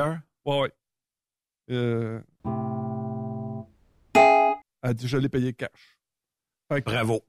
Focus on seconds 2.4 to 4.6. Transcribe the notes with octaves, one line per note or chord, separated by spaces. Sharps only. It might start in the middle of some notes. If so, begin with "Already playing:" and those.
A2 C3
C#4 G#4 E5 G5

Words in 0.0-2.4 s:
trois- Ouais, ouais. Euh,